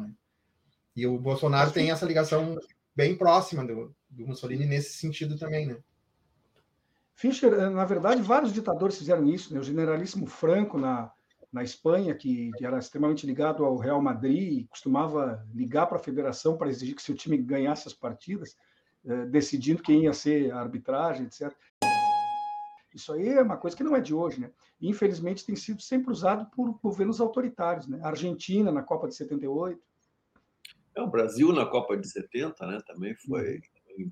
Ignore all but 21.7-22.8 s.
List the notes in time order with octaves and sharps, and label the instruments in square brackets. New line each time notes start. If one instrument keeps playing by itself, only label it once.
[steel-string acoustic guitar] G#5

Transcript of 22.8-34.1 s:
Isso aí é uma coisa que não é de hoje, né? Infelizmente tem sido sempre usado por governos autoritários, né? A Argentina na Copa de 78. É, o Brasil na Copa de 70, né? Também foi.